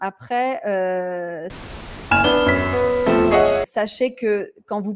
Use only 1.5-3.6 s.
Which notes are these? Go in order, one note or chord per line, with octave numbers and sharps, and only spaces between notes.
F#1 G#5 F6 E7
B3 D4 G7
F#2 B6
B3
E1 F3 A3 C4
G#4 C#5 D#5 E5 F#5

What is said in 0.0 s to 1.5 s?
Après, euh,